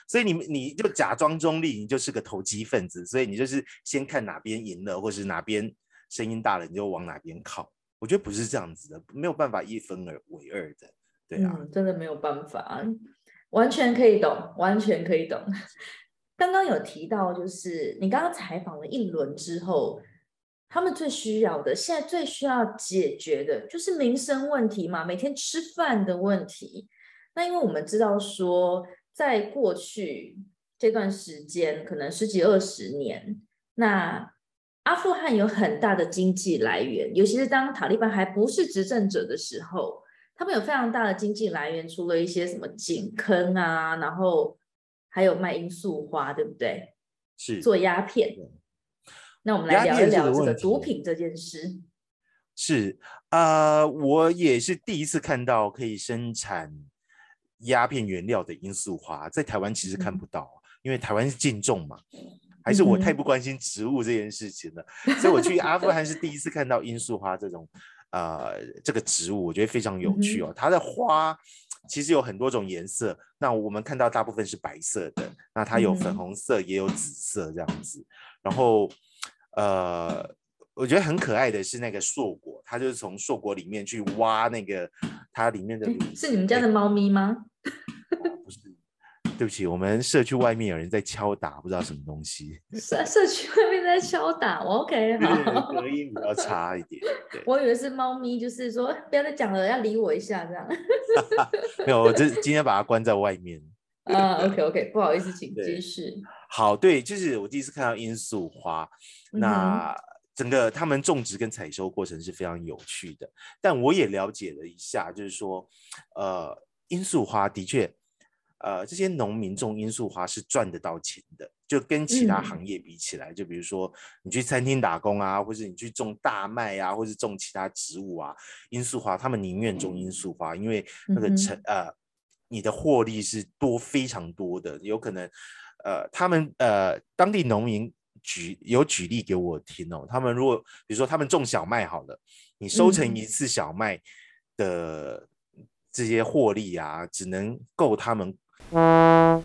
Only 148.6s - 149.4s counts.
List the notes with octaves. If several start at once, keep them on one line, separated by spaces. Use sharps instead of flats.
E3